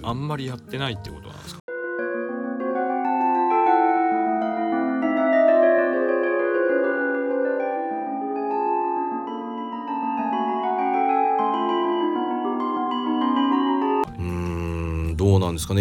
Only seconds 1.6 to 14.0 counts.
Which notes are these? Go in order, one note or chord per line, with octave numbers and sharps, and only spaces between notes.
F4 B4
F4
A#3 C#5
A#3
C4
C4
F#4 C5
C4 F#5
C4 G5
C4 A5
F4 A5
F4 A5
A4 G5
E4 F#5
E4
E4
A3
A3
A3 F5
E4
C4
C4
D#4 E5
C4 E5
C4 D#5
F4 D5
F4 C#5
C4 D5
G#4 C5
F4 C#5
G#4 C#5
F4 B4
E4 C5
C#4 B4
G4 B4
C#4
G4 B4
D4 C5
D4 D5
D4 G5
E4
A3
C#4
G#4
G#4 G#5
F4 A5
F4
C#4
D4
A#3
A4 B5
D4
C#4 B5
A#3 A#5
C#4 A5
A#3
A3 G#5
F#4 B5
F#4 A#5
F#4 F#5
C#4 G5
A4 G5
A4 G#5
C#4
A3 C6
F4 B5
F4 B5
D4
D#4
B3
D#4
G4
G4 C6
B3
B3 B5
D#4
C#4 C6
C#4 B5
F#4 A#5
F#4
G#4 A5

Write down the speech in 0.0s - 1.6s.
あんまりやってないってことなんですか？